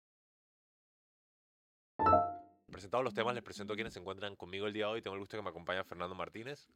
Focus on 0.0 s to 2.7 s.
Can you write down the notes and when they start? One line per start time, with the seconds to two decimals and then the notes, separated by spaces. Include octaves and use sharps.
1.99 A5
2.06 E6
2.13 F5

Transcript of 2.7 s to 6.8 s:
Presentados los temas, les presento a quienes se encuentran conmigo el día de hoy. Tengo el gusto que me acompañe Fernando Martínez.